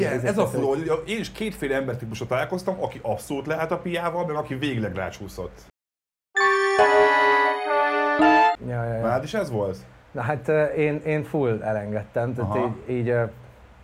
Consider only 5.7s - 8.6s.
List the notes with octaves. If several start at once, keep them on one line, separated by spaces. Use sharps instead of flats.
G4 C#6 A6
C#4 D4 G#4 D#5 F#5 B5
D4
D#4 E4 A4 F5 A5